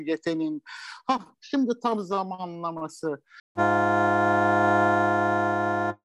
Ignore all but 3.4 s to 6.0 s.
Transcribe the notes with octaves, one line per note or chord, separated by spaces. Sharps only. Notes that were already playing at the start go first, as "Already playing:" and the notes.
G#2 F4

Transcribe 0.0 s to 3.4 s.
yetenin, ha şimdi tam zamanlaması,